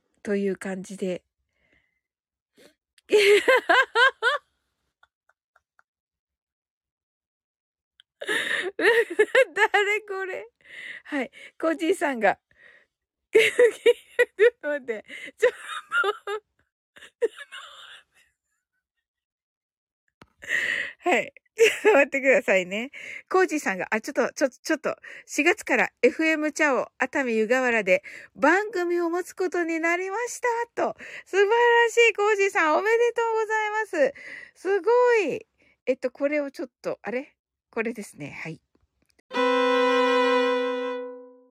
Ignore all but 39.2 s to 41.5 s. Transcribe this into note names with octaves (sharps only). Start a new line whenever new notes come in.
C4 B4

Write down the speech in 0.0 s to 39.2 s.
という感じで。誰これ？はい。コージーさんが、ちょっと待って、ちょっとはい。待ってくださいね。コージーさんが、あ、ちょっと、ちょっと、ちょっと、4月から FM チャオ熱海湯河原で 番組を持つことになりましたと。素晴らしいコージーさん、おめでとうございます。すごい。えっと、これをちょっと、あれ？これですね。はい。